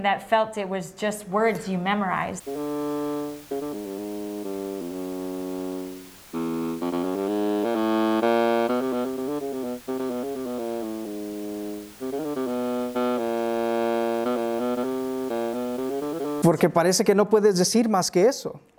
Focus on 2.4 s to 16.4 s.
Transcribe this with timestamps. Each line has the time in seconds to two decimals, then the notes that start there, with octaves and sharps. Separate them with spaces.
2.47 C#3
2.56 D3
3.51 C#3
3.61 D3
3.73 G#2
3.86 G2
3.97 G#2
4.44 G2
4.82 F2
4.91 F#2
6.33 E2
6.81 F2
6.92 F2
7.04 F#2
7.16 G2
7.28 G#2
7.64 A#2
7.75 A2
8.22 A#2
8.69 B2
8.81 C3
8.93 B2
9.05 C3
9.17 C3
9.28 D3
9.41 C#3
9.53 C3
9.64 B2
9.88 C3
9.99 C3
10.11 B2
10.24 C#3
10.35 C3
10.46 B2
10.58 A#2
10.83 A2
11.06 G#2
12.01 C3
12.12 C#3
12.19 D#3
12.24 D3
12.36 C3
12.47 B2
12.95 B2
13.19 A#2
14.25 B2
14.36 A#2
14.60 B2
14.76 B2
14.84 C3
15.30 A#2
15.54 B2
15.78 C3
15.90 C#3
16.01 D3
16.13 E3
16.20 C#3
16.25 D3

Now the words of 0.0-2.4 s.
that felt it was just words you memorized.